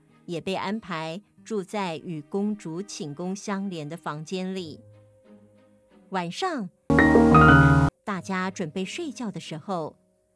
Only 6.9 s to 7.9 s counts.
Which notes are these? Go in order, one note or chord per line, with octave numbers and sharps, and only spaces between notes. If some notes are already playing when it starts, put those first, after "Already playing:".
Already playing: D#2 A#3 C#4
D#3 A#6
A#3
D#2 D#6
F6
C#3 F#6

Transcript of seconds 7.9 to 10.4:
大家准备睡觉的时候，